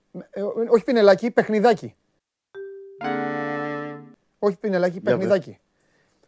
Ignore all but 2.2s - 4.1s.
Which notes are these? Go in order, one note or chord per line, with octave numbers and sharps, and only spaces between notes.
G4
D3 A#3 C4 G#4 F5 F#5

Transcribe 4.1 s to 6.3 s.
Όχι πινελάκι, Για παιχνιδάκι.